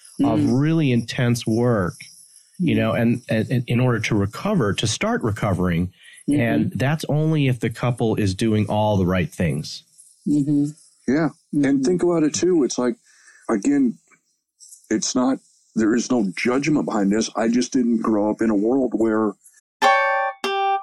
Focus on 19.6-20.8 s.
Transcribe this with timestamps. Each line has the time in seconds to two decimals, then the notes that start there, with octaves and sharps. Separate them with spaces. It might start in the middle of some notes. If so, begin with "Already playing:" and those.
19.82 C#5 D5 G5 A5
20.44 G4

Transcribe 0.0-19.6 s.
of really intense work, you know, and, and, and in order to recover, to start recovering. And that's only if the couple is doing all the right things. hmm Yeah. And think about it too. It's like, again, it's not, there is no judgment behind this. I just didn't grow up in a world where